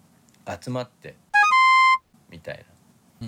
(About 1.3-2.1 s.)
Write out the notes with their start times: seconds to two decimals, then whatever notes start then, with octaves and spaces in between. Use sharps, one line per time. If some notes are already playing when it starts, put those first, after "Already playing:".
1.35 G#5
1.43 D#6
1.52 C6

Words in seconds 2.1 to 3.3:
みたいな。